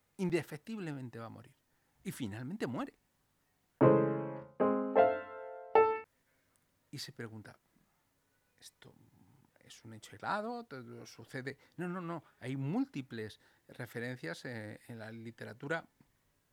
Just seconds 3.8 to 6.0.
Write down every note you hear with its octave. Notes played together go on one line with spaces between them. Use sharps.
C#3 E3 G#3 A3 C5
G#3 C4
A4 C5 E5 F5
A4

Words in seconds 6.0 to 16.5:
Y se pregunta, ¿esto es un hecho helado? ¿Todo sucede? No, no, no. Hay múltiples referencias eh, en la literatura